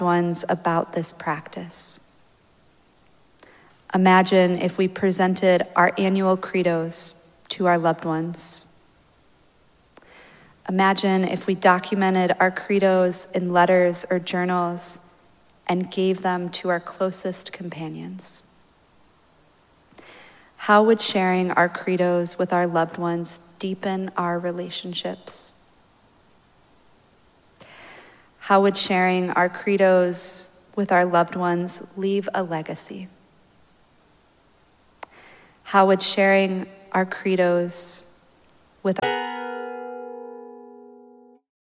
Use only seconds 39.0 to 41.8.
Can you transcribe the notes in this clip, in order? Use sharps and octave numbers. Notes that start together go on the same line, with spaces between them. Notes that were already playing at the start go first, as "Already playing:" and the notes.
B3 G#4 A#4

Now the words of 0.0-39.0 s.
ones about this practice. Imagine if we presented our annual credos to our loved ones. Imagine if we documented our credos in letters or journals and gave them to our closest companions? How would sharing our credos with our loved ones deepen our relationships? How would sharing our credos with our loved ones leave a legacy? How would sharing our credos with